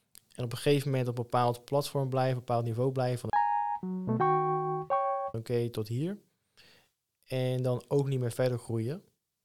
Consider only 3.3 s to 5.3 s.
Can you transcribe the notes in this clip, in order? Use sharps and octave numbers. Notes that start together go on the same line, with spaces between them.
G#5 A#5
F#3
B2 A3
D#3 F#4 G5 C#6
C#5 G5 C#6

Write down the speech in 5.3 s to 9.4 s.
oké, tot hier. En dan ook niet meer verder groeien.